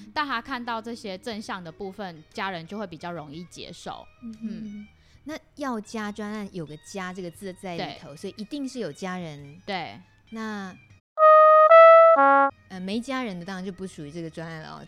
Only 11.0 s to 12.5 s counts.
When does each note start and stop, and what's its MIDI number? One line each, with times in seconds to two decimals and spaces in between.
11.20 11.66 75
11.70 12.12 76
12.16 12.45 61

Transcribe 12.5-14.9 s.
呃没家人的当然就不属于这个专案了哦。